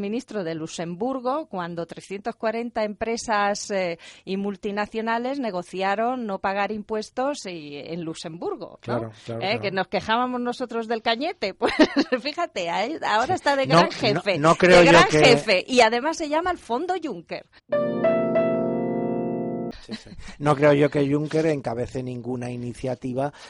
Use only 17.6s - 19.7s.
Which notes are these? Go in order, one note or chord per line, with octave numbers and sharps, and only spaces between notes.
D2 C3 F3 A#3 D5
E5
E5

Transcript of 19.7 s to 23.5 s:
Sí, sí. No creo yo que Juncker encabece ninguna iniciativa